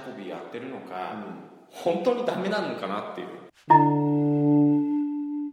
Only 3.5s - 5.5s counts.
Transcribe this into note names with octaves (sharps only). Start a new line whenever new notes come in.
D3 D4 E4 D#5 A#5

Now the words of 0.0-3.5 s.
運びやってるのか、本当にダメなのかなっていう、